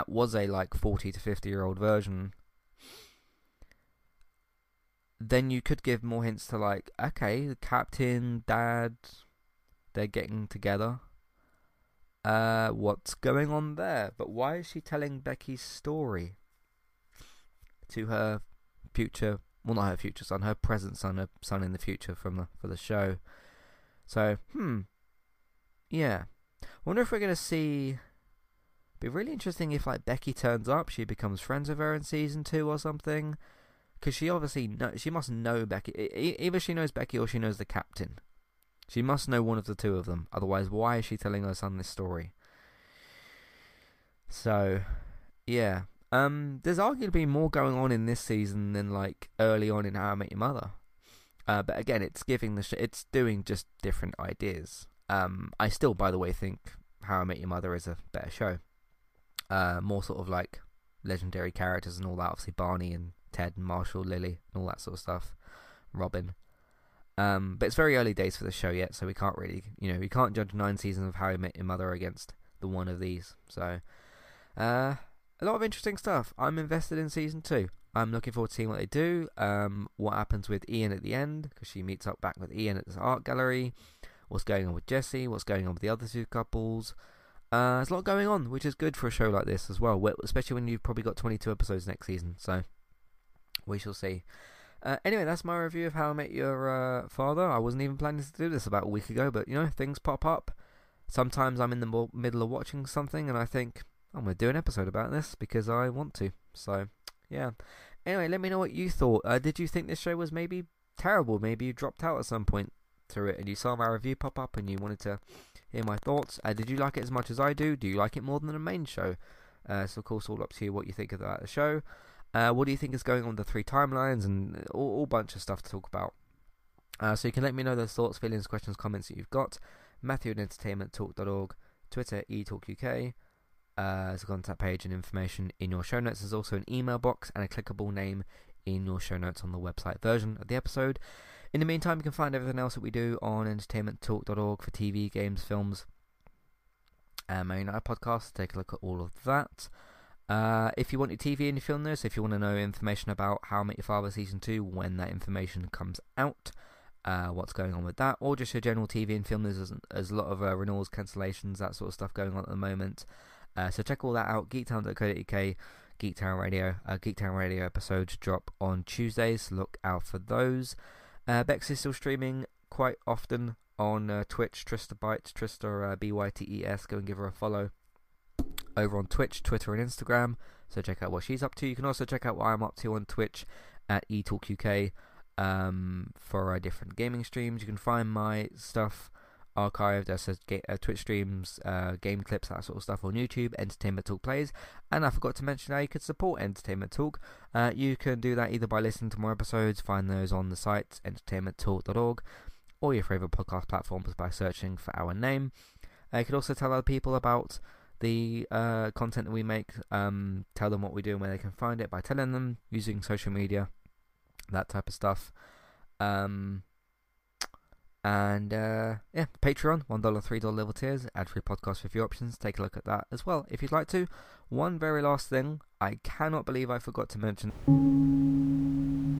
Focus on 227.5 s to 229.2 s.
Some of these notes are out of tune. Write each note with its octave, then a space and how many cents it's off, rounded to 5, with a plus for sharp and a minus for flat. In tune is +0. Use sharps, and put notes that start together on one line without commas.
D3 +0 C#4 -15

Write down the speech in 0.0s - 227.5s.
that was a like 40 to 50 year old version, then you could give more hints to like, okay, the captain, dad, they're getting together. Uh, what's going on there? But why is she telling Becky's story to her future? Well, not her future son, her present son, her son in the future from the for the show. So, hmm, yeah. Wonder if we're gonna see be really interesting if like Becky turns up, she becomes friends with her in season two or something, because she obviously know she must know Becky. Either she knows Becky or she knows the captain. She must know one of the two of them. Otherwise, why is she telling her son this story? So, yeah. Um, there's arguably more going on in this season than like early on in How I Met Your Mother. Uh, but again, it's giving the sh- it's doing just different ideas. Um, I still, by the way, think How I Met Your Mother is a better show uh, more sort of like legendary characters and all that. Obviously, Barney and Ted and Marshall, Lily, and all that sort of stuff. Robin. Um, but it's very early days for the show yet, so we can't really, you know, we can't judge nine seasons of How I Met Your Mother against the one of these. So, uh, a lot of interesting stuff. I'm invested in season two. I'm looking forward to seeing what they do. Um, what happens with Ian at the end because she meets up back with Ian at this art gallery. What's going on with Jesse? What's going on with the other two couples? Uh, there's a lot going on, which is good for a show like this as well, especially when you've probably got 22 episodes next season. So we shall see. Uh, anyway, that's my review of How I Met Your uh, Father. I wasn't even planning to do this about a week ago, but you know, things pop up. Sometimes I'm in the middle of watching something and I think, I'm going to do an episode about this because I want to. So, yeah. Anyway, let me know what you thought. Uh, did you think this show was maybe terrible? Maybe you dropped out at some point through it and you saw my review pop up and you wanted to hear my thoughts. Uh, did you like it as much as I do? Do you like it more than the main show? Uh, so, of course, all up to you what you think of that show. Uh, what do you think is going on with the three timelines and all, all bunch of stuff to talk about. Uh, so you can let me know those thoughts, feelings, questions, comments that you've got. Matthew at entertainmenttalk.org, Twitter eTalkUK. Uh, there's a contact page and information in your show notes. There's also an email box and a clickable name in your show notes on the website version of the episode. In the meantime, you can find everything else that we do on entertainmenttalk.org for TV, games, films, and my United podcast. Take a look at all of that. Uh, if you want your TV and your film news, if you want to know information about How I Met Your Father Season 2, when that information comes out, uh, what's going on with that, or just your general TV and film news, there's, there's a lot of uh, renewals, cancellations, that sort of stuff going on at the moment. Uh, so check all that out, geektown.co.uk, Geektown Radio. Uh, Geektown Radio episodes drop on Tuesdays, look out for those. Uh, Bex is still streaming quite often on Twitch, Trista Bytes, Trista uh, B Y T E S. Go and give her a follow over on Twitch, Twitter, and Instagram. So check out what she's up to. You can also check out what I'm up to on Twitch at eTalkUK um, for uh, different gaming streams. You can find my stuff archived as ga- uh, Twitch streams, uh, game clips, that sort of stuff on YouTube, Entertainment Talk Plays. And I forgot to mention how you could support Entertainment Talk. Uh, you can do that either by listening to more episodes, find those on the site, entertainmenttalk.org, or your favourite podcast platforms by searching for our name. Uh, you can also tell other people about the uh, content that we make, um, tell them what we do and where they can find it by telling them using social media, that type of stuff. Um, and uh, yeah, Patreon, $1, $3 level tiers, ad free podcast your options. Take a look at that as well if you'd like to. One very last thing I cannot believe I forgot to mention